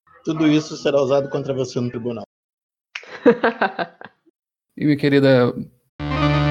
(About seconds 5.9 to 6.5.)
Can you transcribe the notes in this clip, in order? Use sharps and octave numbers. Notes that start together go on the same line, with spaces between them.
D2
C4
D#4
D3 D4
D#4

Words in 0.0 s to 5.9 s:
Tudo isso será usado contra você no tribunal. E minha querida,